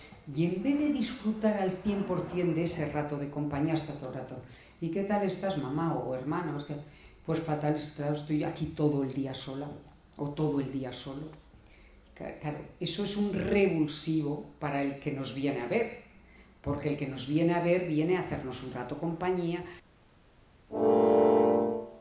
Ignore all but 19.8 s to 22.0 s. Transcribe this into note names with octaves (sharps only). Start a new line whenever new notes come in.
G2 A#2 A3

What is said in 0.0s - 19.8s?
Y en vez de disfrutar al 100% de ese rato de compañía, hasta todo el rato, ¿y qué tal estás, mamá o hermana? Pues fatal, estoy aquí todo el día sola o todo el día solo. Claro, eso es un revulsivo para el que nos viene a ver, porque el que nos viene a ver viene a hacernos un rato compañía,